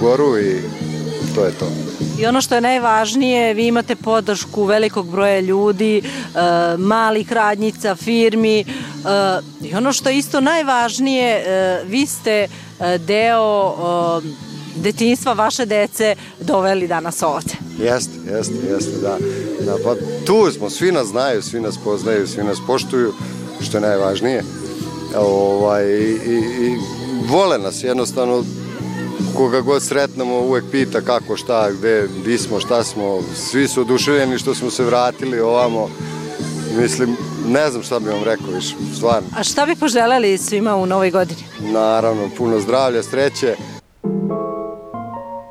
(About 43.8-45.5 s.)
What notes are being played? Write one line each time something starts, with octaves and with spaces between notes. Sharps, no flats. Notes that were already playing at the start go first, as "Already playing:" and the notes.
E3 G3 G#3 F4 A4
E4 G#4 A4 C5 E5 C#6
A2 A#3 F5 C6
C#5 A#5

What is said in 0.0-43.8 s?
goru i to je to. I ono što je najvažnije, vi imate podršku velikog broja ljudi, e, malih radnjica, firmi e, i ono što je isto najvažnije, e, vi ste deo detinjstva vaše dece doveli danas ovde. Jeste, jeste, jeste, da. da. Pa tu smo, svi nas znaju, svi nas poznaju, svi nas poštuju, što je najvažnije. Ovaj, i, i, i vole nas jednostavno, koga god sretnemo uvek pita kako, šta, gde, di smo, šta smo. Svi su oduševljeni što smo se vratili ovamo. Mislim, ne znam šta bi vam rekao više, stvarno. A šta bi poželjeli svima u novoj godini? Naravno, puno zdravlja, sreće,